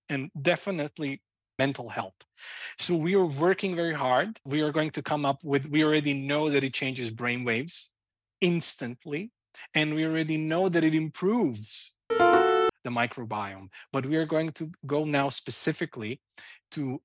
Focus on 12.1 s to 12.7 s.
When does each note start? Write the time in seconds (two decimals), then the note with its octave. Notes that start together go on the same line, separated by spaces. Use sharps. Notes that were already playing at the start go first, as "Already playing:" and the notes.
Already playing: A4 A#4
12.20 F4
12.33 F#4